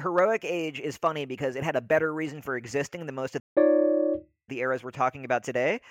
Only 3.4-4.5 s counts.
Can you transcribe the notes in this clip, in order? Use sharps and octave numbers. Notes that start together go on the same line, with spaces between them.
D#4 F4 C#5 D5